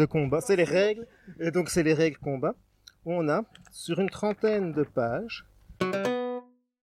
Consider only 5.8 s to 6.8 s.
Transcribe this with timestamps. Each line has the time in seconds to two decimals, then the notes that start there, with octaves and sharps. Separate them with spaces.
5.81 F#3
5.93 G3
6.05 B3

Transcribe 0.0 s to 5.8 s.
combat, c'est les règles, et donc c'est les règles combat. On a, sur une trentaine de pages,